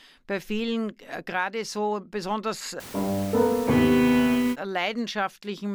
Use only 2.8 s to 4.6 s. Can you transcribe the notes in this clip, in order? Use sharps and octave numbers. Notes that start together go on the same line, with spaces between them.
G2 G3
A#3 B3 A4
D#2 C3 B3